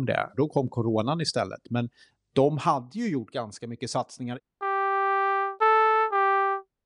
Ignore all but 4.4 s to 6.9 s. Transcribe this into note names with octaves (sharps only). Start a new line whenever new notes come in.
G4
A4
G4